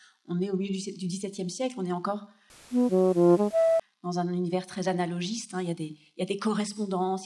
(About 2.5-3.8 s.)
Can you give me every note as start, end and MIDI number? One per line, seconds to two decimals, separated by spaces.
2.72 2.90 59
2.90 3.12 54
3.15 3.37 53
3.38 3.47 56
3.52 3.77 76